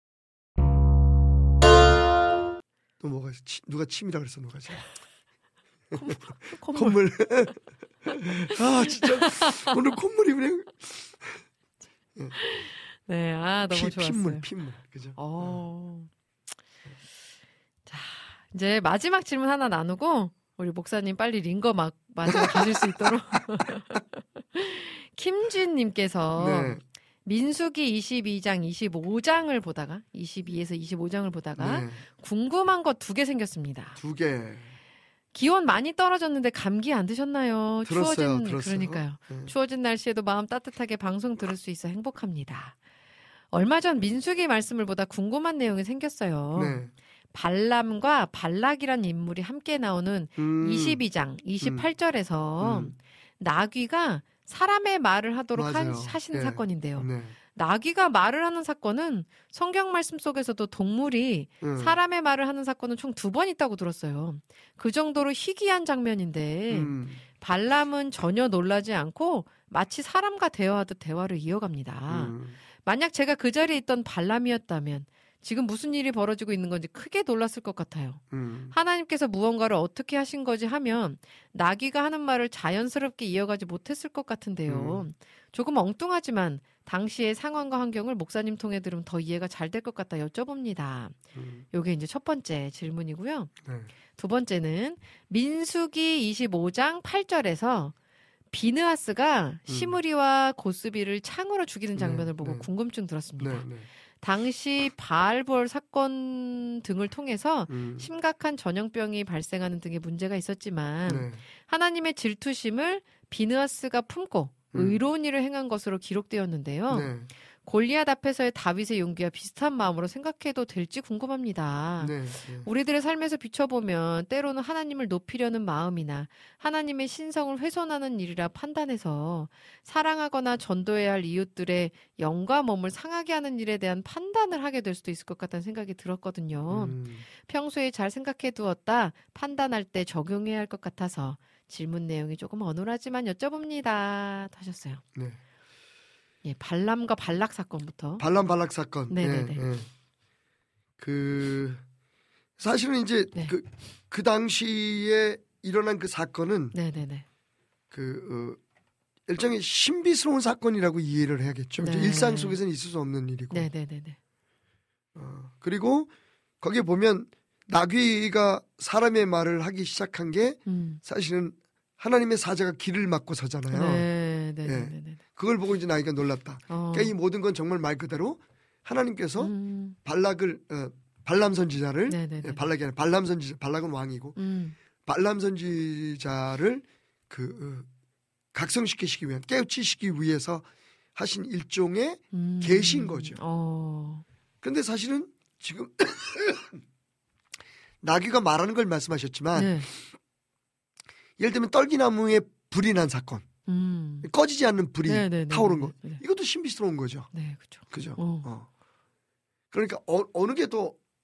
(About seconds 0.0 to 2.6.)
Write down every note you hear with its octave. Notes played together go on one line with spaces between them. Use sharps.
C#2
F2 F4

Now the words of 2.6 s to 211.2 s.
또 뭐가 있어? 치- 누가 침이라 그랬어 누가 지 콧물. 콧물. 아 진짜 오늘 콧물이 그냥 네, 아 너무 피, 좋았어요. 핏물, 핏물, 그죠? 어. 자, 이제 마지막 질문 하나 나누고 우리 목사님 빨리 링거 막 맞으러 가실 수 있도록. 김준님께서 네, 민수기 22장, 25장을 보다가 22에서 25장을 보다가 네, 궁금한 것 두 개 생겼습니다. 두 개. 기온 많이 떨어졌는데 감기 안 드셨나요? 들었어요, 추워진 들었어요. 그러니까요. 네. 추워진 날씨에도 마음 따뜻하게 방송 들을 수 있어 행복합니다. 얼마 전 민수기 말씀을 보다 궁금한 내용이 생겼어요. 네. 발람과 발락이란 인물이 함께 나오는 음, 22장 28절에서 음. 나귀가 사람의 말을 하도록 한, 맞아요. 하시는 네. 사건인데요. 네. 나귀가 말을 하는 사건은 성경 말씀 속에서도 동물이 음. 사람의 말을 하는 사건은 총 두 번 있다고 들었어요. 그 정도로 희귀한 장면인데 음. 발람은 전혀 놀라지 않고 마치 사람과 대화하듯 대화를 이어갑니다. 음. 만약 제가 그 자리에 있던 발람이었다면 지금 무슨 일이 벌어지고 있는 건지 크게 놀랐을 것 같아요. 음. 하나님께서 무언가를 어떻게 하신 거지 하면 나귀가 하는 말을 자연스럽게 이어가지 못했을 것 같은데요. 조금 엉뚱하지만 당시의 상황과 환경을 목사님 통해 들으면 더 이해가 잘 될 것 같다 여쭤봅니다. 음. 요게 이제 첫 번째 질문이고요. 네. 두 번째는 민수기 25장 8절에서 비느하스가 시므리와 고스비를 창으로 죽이는 장면을 네, 보고 네. 궁금증 들었습니다. 네. 네. 당시 바알볼 사건 등을 통해서 음. 심각한 전염병이 발생하는 등의 문제가 있었지만 네. 하나님의 질투심을 비느하스가 품고 음. 의로운 일을 행한 것으로 기록되었는데요. 네. 골리앗 앞에서의 다윗의 용기와 비슷한 마음으로 생각해도 될지 궁금합니다. 네. 네. 우리들의 삶에서 비춰보면 때로는 하나님을 높이려는 마음이나 하나님의 신성을 훼손하는 일이라 판단해서 사랑하거나 전도해야 할 이웃들의 영과 몸을 상하게 하는 일에 대한 판단을 하게 될 수도 있을 것 같다는 생각이 들었거든요. 음. 평소에 잘 생각해 두었다 판단할 때 적용해야 할 것 같아서 질문 내용이 조금 어눌하지만 여쭤봅니다. 하셨어요. 네. 예, 발람과 발락 사건부터. 반란 발락 사건. 네네네. 예, 예. 그 사실은 이제 네. 그, 그 당시에 일어난 그 사건은 네네네. 그 어, 일종의 신비스러운 사건이라고 이해를 해야겠죠. 네. 일상 속에서는 있을 수 없는 일이고. 네네네네. 어, 그리고 거기에 보면 나귀가 사람의 말을 하기 시작한 게 음. 사실은 하나님의 사자가 길을 막고 서잖아요. 네, 네네네네. 그걸 보고 이제 나귀가 놀랐다. 어. 그러니까 이 모든 건 정말 말 그대로 하나님께서 음. 발락을 어, 발람 선지자를 네네네. 예, 발락이 아니라 발람 선지자 발락은 왕이고 음. 발람 선지자를 그 어, 각성시키시기 위한 깨우치시기 위해서 하신 일종의 음. 계신 거죠. 어. 그런데 사실은 지금 나귀가 말하는 걸 말씀하셨지만 네. 예를 들면 떨기나무에 불이 난 사건 음. 꺼지지 않는 불이 네네네. 타오른 거 네. 이것도 신비스러운 거죠. 네, 그죠. 그죠? 어. 어. 그러니까 어, 어느 게더